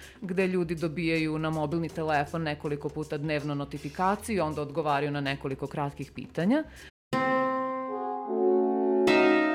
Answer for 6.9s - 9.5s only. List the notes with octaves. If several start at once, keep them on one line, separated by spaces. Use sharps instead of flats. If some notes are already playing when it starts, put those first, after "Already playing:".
C4
F#4 G#4
A3 C#4 F#4
D#4 E5 F5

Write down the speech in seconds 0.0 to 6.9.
gde ljudi dobijaju na mobilni telefon nekoliko puta dnevno notifikaciju onda odgovaraju na nekoliko kratkih pitanja